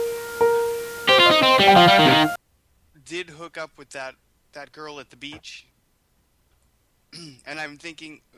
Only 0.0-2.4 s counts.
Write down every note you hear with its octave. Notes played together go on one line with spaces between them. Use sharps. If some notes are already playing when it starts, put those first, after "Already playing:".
Already playing: A#4
A#4
G4 C5
F4
D#5
D#4
C4
G3
G5
F3 F5
G3
D#3
C3
D#3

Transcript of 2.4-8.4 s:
did hook up with that that girl at the beach, and I'm thinking,